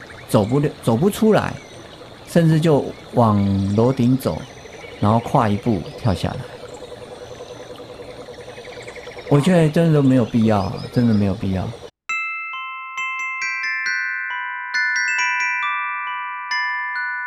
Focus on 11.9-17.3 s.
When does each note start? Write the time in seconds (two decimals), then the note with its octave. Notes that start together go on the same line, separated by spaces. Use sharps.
12.09 E6 C7 E7
12.53 C6
12.97 C6 C7 E7
13.19 C7 E7
13.42 G6 B6 D7
13.63 A6 C7
13.86 F#6 G6 B6
14.30 B5
14.74 F#6 A6 C7
14.96 G6 B6
15.08 E7
15.18 B5 B6 D7
15.40 B6 D7
15.63 D6
16.07 B5
16.51 B5 A6 C7
16.96 F#6